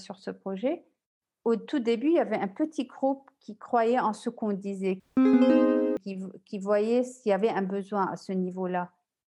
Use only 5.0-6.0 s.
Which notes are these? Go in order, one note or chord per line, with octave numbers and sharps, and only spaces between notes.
C4
G#4
B3
C5
D#4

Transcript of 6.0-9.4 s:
qui, voyait s'il y avait un besoin à ce niveau-là.